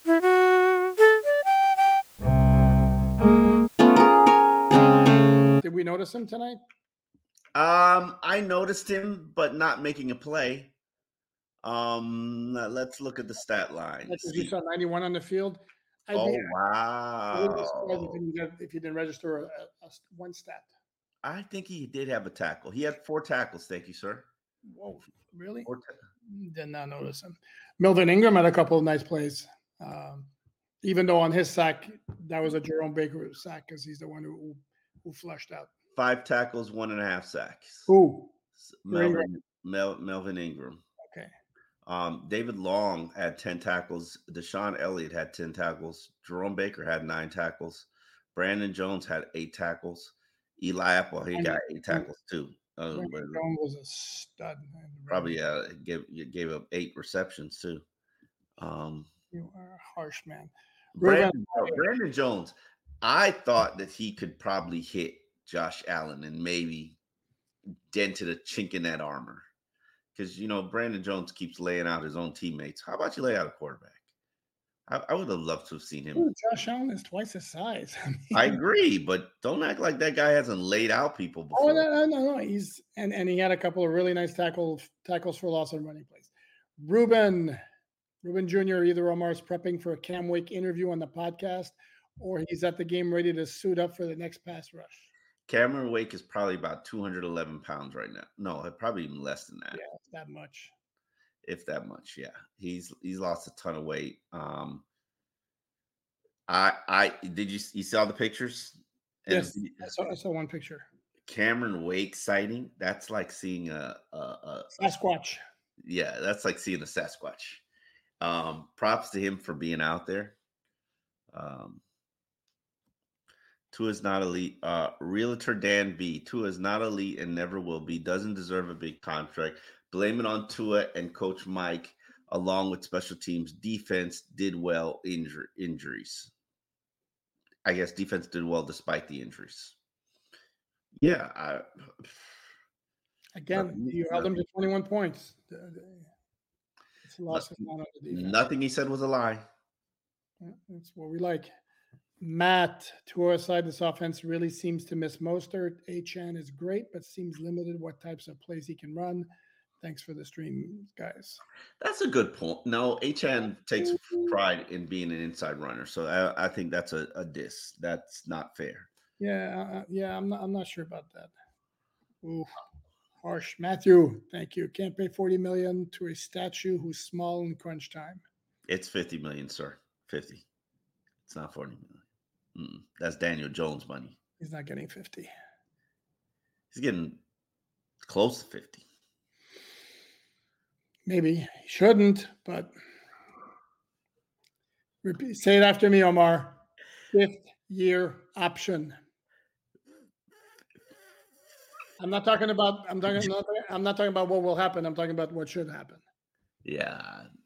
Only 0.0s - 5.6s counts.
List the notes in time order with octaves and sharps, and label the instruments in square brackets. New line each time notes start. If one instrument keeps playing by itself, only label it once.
[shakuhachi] E4
F#4
A4
D5
G5
G5
[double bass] C2 C3
G#3 A#3
[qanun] A3 B3 C#4 F4
G#4 A#4
A#4 C#5 G#5
C#3 G#3 C4 G#4
C#3 A3 C5 C#6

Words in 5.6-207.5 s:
Did we notice him tonight? Um, I noticed him, but not making a play. Um, let's look at the stat line. You saw 91 on the field. I'd oh be, wow! If you, if you didn't register a, a, one stat. I think he did have a tackle. He had four tackles. Thank you, sir. Whoa, really? Did not notice him. Melvin Ingram had a couple of nice plays. Um, even though on his sack, that was a Jerome Baker sack because he's the one who who flushed out. Five tackles, one and a half sacks. Who? Melvin, Mel, Melvin Ingram. Okay. Um, David Long had 10 tackles. DeShon Elliott had 10 tackles. Jerome Baker had nine tackles. Brandon Jones had eight tackles. Eli Apple, he got eight tackles too. Jones was a stud. Probably uh, gave gave up eight receptions too. Um, you are a harsh man. Brandon, Brandon Jones, I thought that he could probably hit Josh Allen and maybe dented a chink in that armor. Because you know, Brandon Jones keeps laying out his own teammates. How about you lay out a quarterback? I, I would have loved to have seen him. Ooh, Josh Allen is twice his size. I, mean, I, agree, but don't act like that guy hasn't laid out people before. Oh no, no, no, no. He's and and he had a couple of really nice tackles tackles for loss on running plays. Ruben, Ruben Jr. Either Omar's prepping for a Cam Wake interview on the podcast, or he's at the game ready to suit up for the next pass rush. Cameron Wake is probably about 211 pounds right now. No, probably even less than that. Yeah, that much. If that much, yeah. He's he's lost a ton of weight. Um I I did you you saw the pictures? yes, I saw, I saw one picture. Cameron Wake sighting. That's like seeing a, a, a Sasquatch. Yeah, that's like seeing a Sasquatch. Um, props to him for being out there. Um, Tua is not elite. Uh, Realtor Dan B. Tua is not elite and never will be. Doesn't deserve a big contract. Blame it on Tua and Coach Mike, along with special teams. Defense did well. Injur- injuries. I guess defense did well despite the injuries. Yeah. I, Again, you held them to 21 points. Nothing, nothing he said was a lie. That's what we like. Matt, to our side, this offense really seems to miss Mostert. Achane is great, but seems limited what types of plays he can run. Thanks for the stream, guys. That's a good point. No, Achane takes pride in being an inside runner, so I, I think that's a, a diss. That's not fair. Yeah, uh, yeah, I'm not. I'm not sure about that. Ooh, harsh. Matthew, thank you. Can't pay 40 million to a statue who's small in crunch time. It's 50 million, sir. 50. It's not 40 million. Mm, that's Daniel Jones money. He's not getting 50. He's getting close to 50. Maybe he shouldn't, but repeat, say it after me, Omar. Fifth year option. I'm not talking about. I'm talking. Not, I'm not talking about what will happen. I'm talking about what should happen. Yeah,